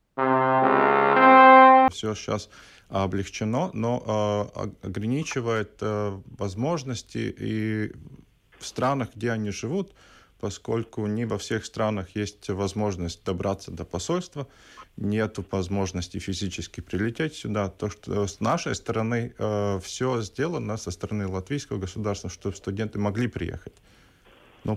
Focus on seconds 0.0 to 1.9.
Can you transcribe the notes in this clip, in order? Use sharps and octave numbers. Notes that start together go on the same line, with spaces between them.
C3
C#2
C4